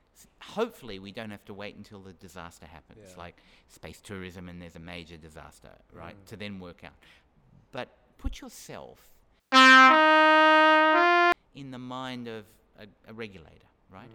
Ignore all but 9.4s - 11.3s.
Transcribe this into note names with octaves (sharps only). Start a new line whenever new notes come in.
C4
D#4
F4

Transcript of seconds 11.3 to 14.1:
in the mind of a, a regulator, right?